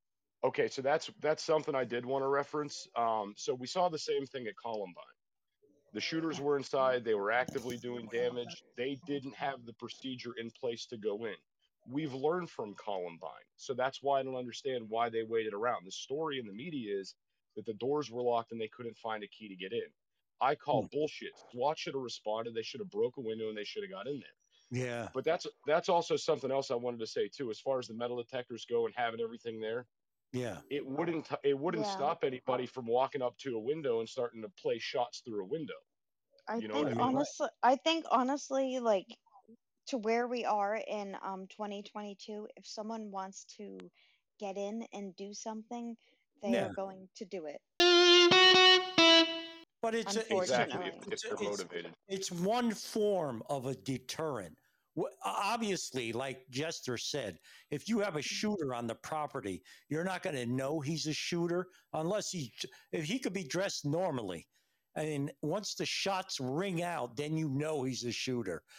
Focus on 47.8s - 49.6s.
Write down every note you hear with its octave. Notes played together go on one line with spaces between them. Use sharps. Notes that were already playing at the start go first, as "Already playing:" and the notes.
Already playing: F4
F#4
F#4
E4